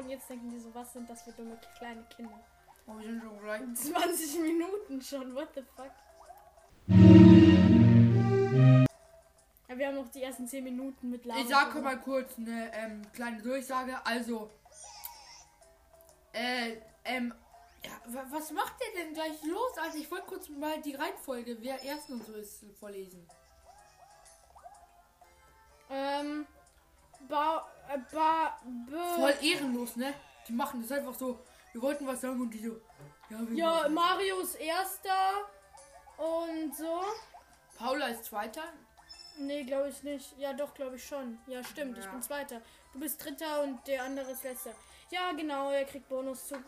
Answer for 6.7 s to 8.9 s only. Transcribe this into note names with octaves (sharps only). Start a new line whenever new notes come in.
F#2 A2 F#3 D#4 E4 A#5
A#2
G4
C3 D#5